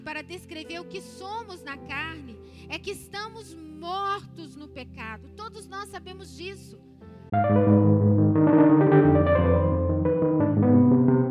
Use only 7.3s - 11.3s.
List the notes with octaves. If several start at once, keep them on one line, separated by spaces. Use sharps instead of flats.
G#2 F5
D5
G#2
B4
G#2
D#3
G#2
D#3
D#3 D4
D4
D#3
D4
D3 D#4
G4
D3
G4
F2 D#4
D5
F2
D5
F2 C5
B4
D#3 C5
F2
D#3
D#3 B4
D#3
G#2 D4
G#2
B3
C3
C3
C3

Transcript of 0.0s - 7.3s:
para descrever o que somos na carne é que estamos mortos no pecado. Todos nós sabemos disso.